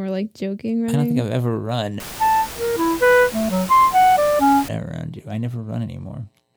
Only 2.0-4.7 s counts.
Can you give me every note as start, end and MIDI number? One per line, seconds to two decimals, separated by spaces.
2.20 2.42 81
2.57 2.77 70
2.77 2.95 64
3.01 3.24 71
3.32 3.50 57
3.50 3.64 54
3.70 3.86 84
3.93 4.17 78
4.17 4.39 74
4.40 4.59 61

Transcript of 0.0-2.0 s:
we're like joking around. I don't think I've ever run